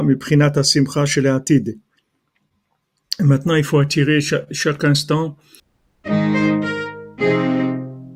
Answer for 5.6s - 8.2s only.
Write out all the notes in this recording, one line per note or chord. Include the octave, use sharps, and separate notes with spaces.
G#2 D#3 G#3 D#4 D#5
C5
A#4
C3 F3 C4 D#4 G#4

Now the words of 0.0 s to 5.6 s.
מבחינת השמחה של העתיד maintenant, il faut attirer chaque, instant,